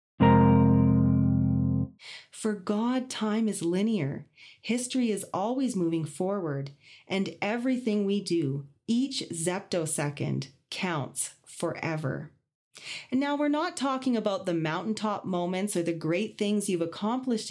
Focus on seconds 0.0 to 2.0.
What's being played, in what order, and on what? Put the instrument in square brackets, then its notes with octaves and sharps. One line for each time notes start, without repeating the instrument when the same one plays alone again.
[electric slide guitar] F2 C3 G#3 A#4 A#5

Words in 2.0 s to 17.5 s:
For God, time is linear. History is always moving forward, and everything we do, each zeptosecond, counts forever. And now we're not talking about the mountaintop moments or the great things you've accomplished